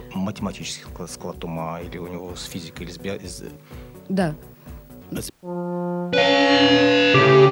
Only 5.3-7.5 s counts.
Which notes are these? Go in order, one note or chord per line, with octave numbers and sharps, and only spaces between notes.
F3
C#4 B4 F5
A2 C#3 G4